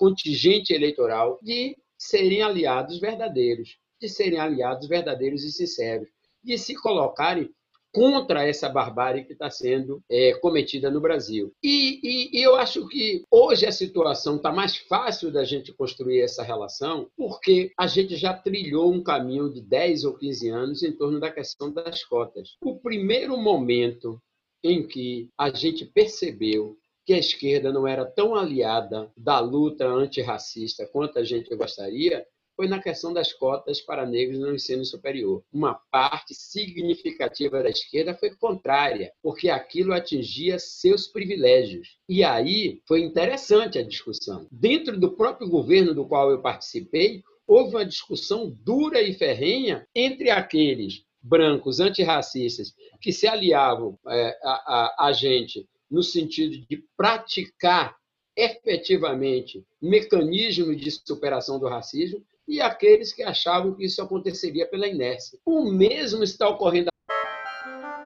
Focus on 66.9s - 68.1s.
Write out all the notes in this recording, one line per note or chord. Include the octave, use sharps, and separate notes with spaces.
A4 C#5 D#5 E5 C6
G5
G5 F6
C4
D4